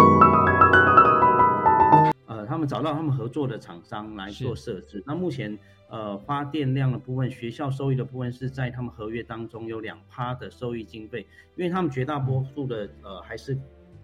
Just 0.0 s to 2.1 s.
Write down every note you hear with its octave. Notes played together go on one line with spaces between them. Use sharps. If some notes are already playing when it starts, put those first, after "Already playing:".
Already playing: F#2 D#3 G#3 B3 B5 C#6
E6
D#6
G#6
E6
F#6
D#6
E6
D#6
B5
B5
A5
A5
D#3 A5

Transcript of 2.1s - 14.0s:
呃，他们找到他们合作的厂商来做设置。那目前，呃，发电量的部分，学校收益的部分是在他们合约当中有两趴的收益经费，因为他们绝大多数的呃还是